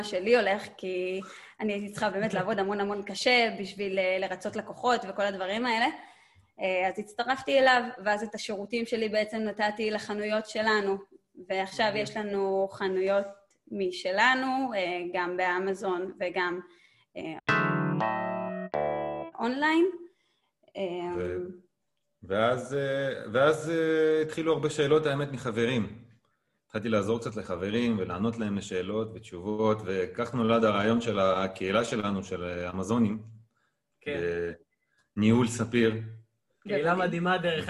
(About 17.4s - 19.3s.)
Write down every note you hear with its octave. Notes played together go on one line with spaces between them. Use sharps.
D3 E3 F#3 G#3 A3 E5
A2 F#3 D#5 E5
D2 E4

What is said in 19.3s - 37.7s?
אונליין. ו... ואז, אה, ואז התחילו הרבה שאלות, האמת, מחברים. התחלתי לעזור קצת לחברים ולענות להם לשאלות ותשובות, וכך נולד הרעיון של הקהילה שלנו, של אמזונים. כן. ניהול ספיר. קהילה מדהימה, דרך